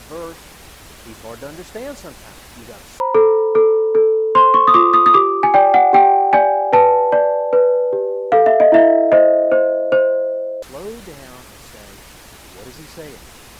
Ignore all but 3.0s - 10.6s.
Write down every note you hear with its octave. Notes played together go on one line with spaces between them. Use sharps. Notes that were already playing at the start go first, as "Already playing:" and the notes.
Already playing: C5 A#5 B5
A4
A4
A4
C5 C6
C#6
D#6
F4 D6
D#6
D#6
G4 D6
G#5
D5 G5
F#5
G4 G5
D5 G#5
B4 A5
D5
B4
G4
A4 F5
E5
D#5
E4 E5
C5 D#5
C5
C5